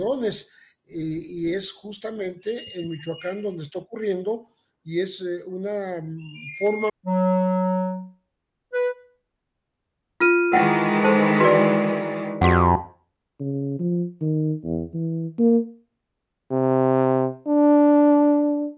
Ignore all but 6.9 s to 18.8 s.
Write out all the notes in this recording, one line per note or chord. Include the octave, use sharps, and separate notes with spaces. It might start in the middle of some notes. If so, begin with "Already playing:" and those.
F#3
B4
F4 F6 D#7
D#3 E3 G#3 A#4 F#5 G5
A4 C5 A5
F#4 A#4 B4 D5
F2 F#4 G#4 F#5
C#3
F3
D#3
E2
E3
A#3
C3
D4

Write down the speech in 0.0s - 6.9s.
drones. Y, es justamente en Michoacán donde está ocurriendo y es eh, una forma